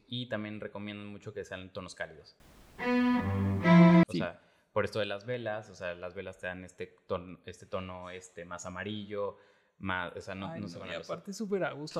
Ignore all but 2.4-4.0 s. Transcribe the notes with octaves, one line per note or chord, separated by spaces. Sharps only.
B3
G2
F3 E4